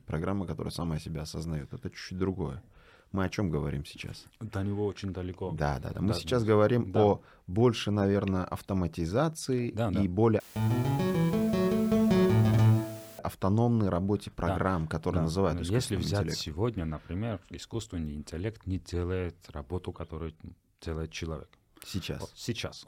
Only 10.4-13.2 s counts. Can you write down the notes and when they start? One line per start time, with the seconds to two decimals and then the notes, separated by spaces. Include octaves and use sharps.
10.56 A2
10.70 B2
10.85 C#3
10.99 F#3
11.14 E3
11.33 A3
11.53 F#3
11.71 A3
11.92 A3
12.11 F#3
12.30 A2
12.45 A2
12.54 B2
12.59 A2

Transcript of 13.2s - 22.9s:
автономной работе программ, да, которые да. называют Если взять интеллект. сегодня, например, искусственный интеллект не делает работу, которую делает человек. Сейчас. Сейчас.